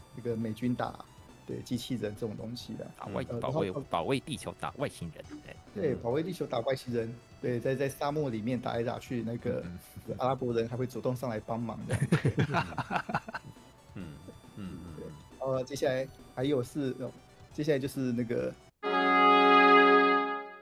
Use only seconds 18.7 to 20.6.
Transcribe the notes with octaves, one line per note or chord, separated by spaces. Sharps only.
F#3 G#3 C#4 G#4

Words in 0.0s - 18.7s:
那个美军打对机器人这种东西的，打外保卫保卫地球打外星人，对对，保卫地球打外星人，对，在在沙漠里面打来打去，那个阿拉伯人还会主动上来帮忙的。嗯嗯对。呃，接下来还有是，接下来就是那个